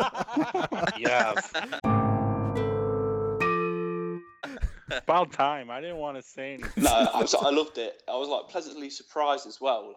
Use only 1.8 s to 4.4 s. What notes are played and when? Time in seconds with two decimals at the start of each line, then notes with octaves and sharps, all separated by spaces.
1.84 G#1 A2 C#3 G5 D6
2.55 C4 A4 B4
3.40 F3 D6 A#6 D#7